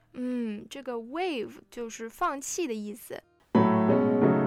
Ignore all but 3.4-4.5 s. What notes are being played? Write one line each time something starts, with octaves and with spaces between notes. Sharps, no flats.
A2 F#3 A3 B5
B2 G#3 C#4
C#3 F#3 A3 D#4